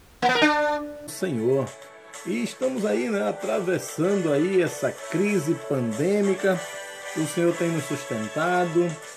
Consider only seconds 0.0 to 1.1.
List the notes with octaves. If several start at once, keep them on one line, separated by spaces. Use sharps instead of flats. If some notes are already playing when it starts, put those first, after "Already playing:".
A#3
B3
A#4
D4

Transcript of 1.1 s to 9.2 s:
Senhor. E estamos aí, né, atravessando aí essa crise pandêmica. O Senhor tem nos sustentado